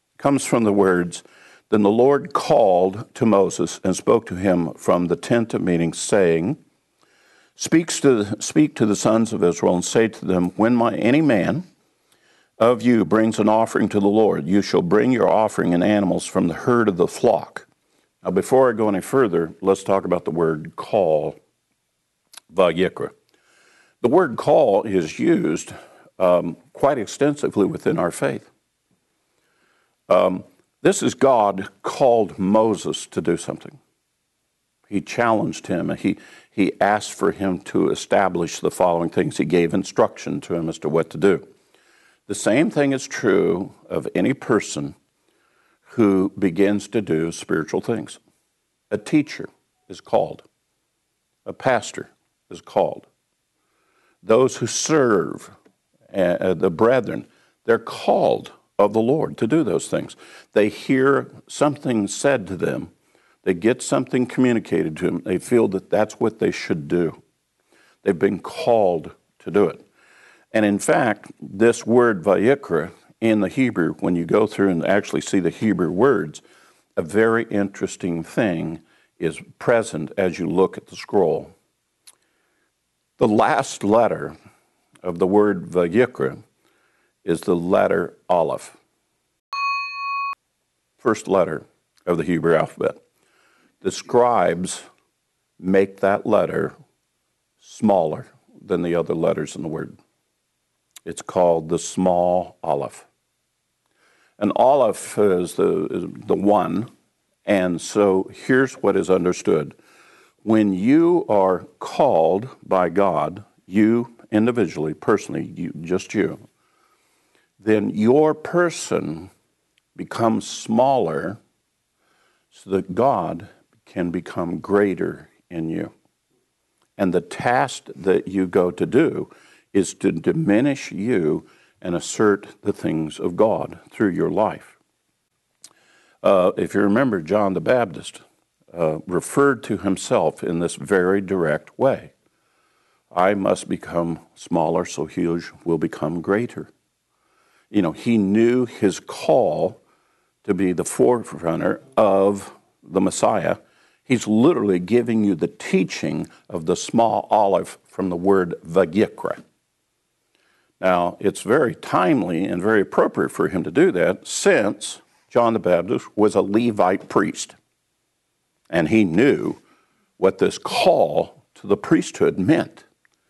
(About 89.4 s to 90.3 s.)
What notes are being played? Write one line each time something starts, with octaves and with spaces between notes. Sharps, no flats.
C#6